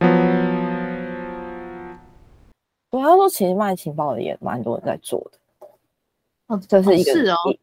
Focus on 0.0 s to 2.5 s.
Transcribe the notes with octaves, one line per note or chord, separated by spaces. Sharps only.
F3 F#3 B3